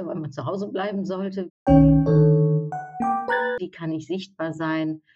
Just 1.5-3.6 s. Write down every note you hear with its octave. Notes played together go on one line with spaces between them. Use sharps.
B1 D#3 C#4 C#5 G5
D3 D#3 A4 C#5
F#5
A#3 G5 D6
B4 A#5 F#6 G#6 A6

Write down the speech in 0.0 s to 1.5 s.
weil man zu Hause bleiben sollte.